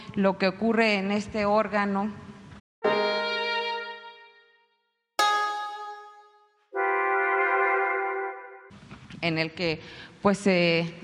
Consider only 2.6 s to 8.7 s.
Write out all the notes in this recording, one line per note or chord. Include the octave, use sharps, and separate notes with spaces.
G#3 G4 G#4 A#4
G#4
F4 G4 B4 C5